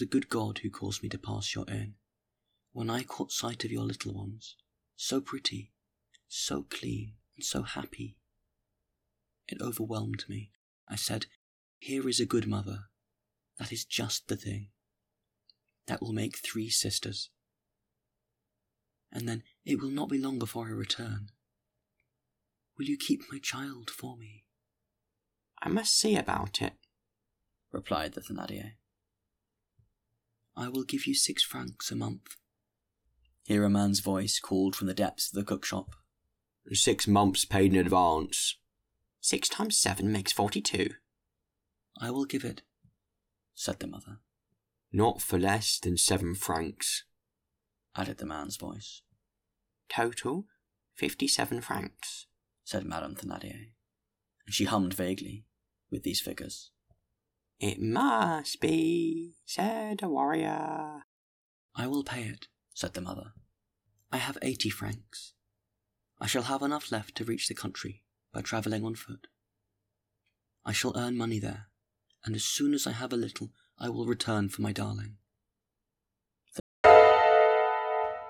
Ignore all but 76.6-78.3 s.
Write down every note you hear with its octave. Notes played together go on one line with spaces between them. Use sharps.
A4 B4 D#5 F5 F#5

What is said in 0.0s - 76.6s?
the good God who caused me to pass your inn. When I caught sight of your little ones, so pretty, so clean, and so happy, it overwhelmed me. I said, Here is a good mother. That is just the thing. That will make three sisters. And then it will not be long before I return. Will you keep my child for me? I must see about it, replied the Thénardier. I will give you six francs a month. Here a man's voice called from the depths of the cookshop. Six months paid in advance. Six times seven makes forty-two. I will give it, said the mother. Not for less than seven francs, added the man's voice. Total, fifty-seven francs said Madame Thénardier, and she hummed vaguely with these figures. It must be, said a warrior. I will pay it, said the mother. I have eighty francs. I shall have enough left to reach the country by travelling on foot. I shall earn money there, and as soon as I have a little, I will return for my darling. The